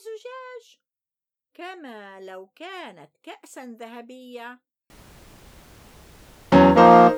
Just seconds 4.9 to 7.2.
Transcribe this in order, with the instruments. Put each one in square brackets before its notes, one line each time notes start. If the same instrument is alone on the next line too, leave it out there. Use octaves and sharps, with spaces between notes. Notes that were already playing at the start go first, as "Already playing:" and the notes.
[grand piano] E2 F#3 C#4
[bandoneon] F3 A#3 [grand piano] D#4 A#4 C5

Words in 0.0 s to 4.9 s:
زجاج. كما لو كانت كأسا ذهبية